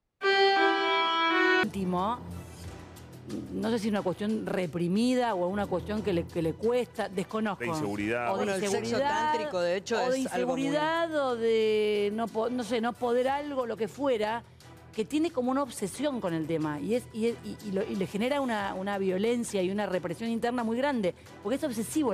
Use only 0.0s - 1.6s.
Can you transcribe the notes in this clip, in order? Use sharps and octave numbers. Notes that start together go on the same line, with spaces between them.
G4
E4
F#4